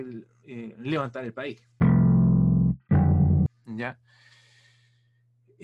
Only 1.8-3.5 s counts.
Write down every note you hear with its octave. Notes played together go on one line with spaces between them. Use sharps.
C2 C3 F3 A3
F#1 F2 D3 G3